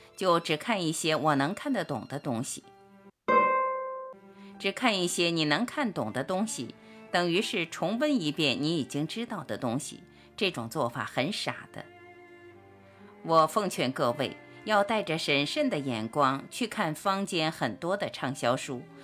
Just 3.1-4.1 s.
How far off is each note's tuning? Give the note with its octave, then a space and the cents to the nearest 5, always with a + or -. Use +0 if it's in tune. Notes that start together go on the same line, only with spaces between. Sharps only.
C5 +0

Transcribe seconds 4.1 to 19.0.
只看一些你能看懂的东西，等于是重温一遍你已经知道的东西。这种做法很傻的。我奉劝各位要带着审慎的眼光去看坊间很多的畅销书，